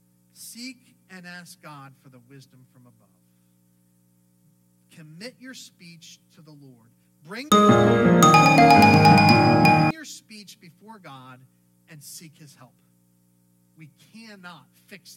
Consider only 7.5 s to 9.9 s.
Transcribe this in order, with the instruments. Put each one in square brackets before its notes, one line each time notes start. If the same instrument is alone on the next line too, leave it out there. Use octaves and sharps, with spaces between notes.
[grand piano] G#3 [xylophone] D#6
[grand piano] A#2
A#3
F3
[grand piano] D#3 [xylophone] D#6
[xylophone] G#5
[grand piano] C#4
[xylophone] G#5
[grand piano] A#3 [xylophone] F5
[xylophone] G#5
[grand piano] G#2
[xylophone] G#5
[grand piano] D#3 [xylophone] G#5
[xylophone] G#5
[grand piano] D#3
[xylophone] G#5
[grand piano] A#2 [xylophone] G#5
[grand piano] A#2
[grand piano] D#3 [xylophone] G#5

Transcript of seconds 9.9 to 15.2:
your speech before God and seek his help. We cannot fix